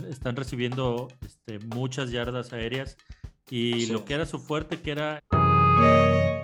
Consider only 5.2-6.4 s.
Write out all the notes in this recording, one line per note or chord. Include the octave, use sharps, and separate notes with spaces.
F#2 C3 E3 G#4
A#3 C#5 D#5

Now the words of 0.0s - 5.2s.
están recibiendo este, muchas yardas aéreas y lo que era su fuerte, que era